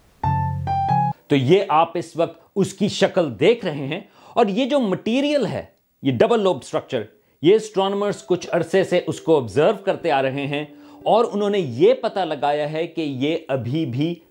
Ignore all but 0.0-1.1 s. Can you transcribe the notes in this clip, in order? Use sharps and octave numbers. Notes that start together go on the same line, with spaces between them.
F#2 C#3 F3 A5
G5
C#3 F3 G#5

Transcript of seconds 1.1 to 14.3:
تو یہ آپ اس وقت اس کی شکل دیکھ رہے ہیں اور یہ جو مٹیریل ہے، یہ ڈبل لوب سٹرکچر یہ اسٹرانومرز کچھ عرصے سے اس کو آبزرو کرتے آ رہے ہیں اور انہوں نے یہ پتا لگایا ہے کہ یہ ابھی بھی